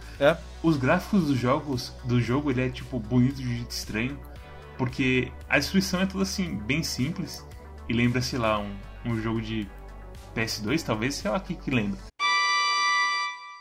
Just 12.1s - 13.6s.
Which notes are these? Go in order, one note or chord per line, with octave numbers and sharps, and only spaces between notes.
B5 D6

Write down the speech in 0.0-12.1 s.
É, Os gráficos dos jogos, do jogo, ele é tipo bonito de jeito estranho. Porque a destruição é toda assim, bem simples. E lembra, sei lá, um, um jogo de PS2, talvez, sei lá o que, que lembra.